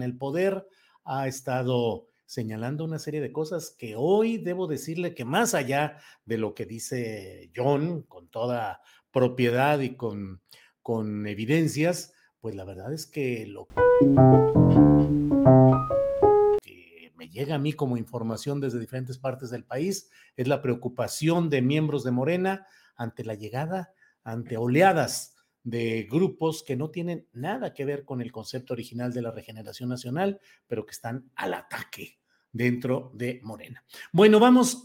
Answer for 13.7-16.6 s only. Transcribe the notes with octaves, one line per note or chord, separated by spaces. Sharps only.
B4
C#3
C3
A4
F1
D2
D3
C#4
C3
D#6
C#5
G#4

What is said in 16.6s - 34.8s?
que me llega a mí como información desde diferentes partes del país, es la preocupación de miembros de Morena ante la llegada, ante oleadas de grupos que no tienen nada que ver con el concepto original de la regeneración nacional, pero que están al ataque dentro de Morena. Bueno, vamos